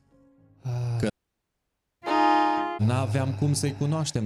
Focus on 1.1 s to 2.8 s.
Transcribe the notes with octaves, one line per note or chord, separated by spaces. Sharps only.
D#4 F4 G#4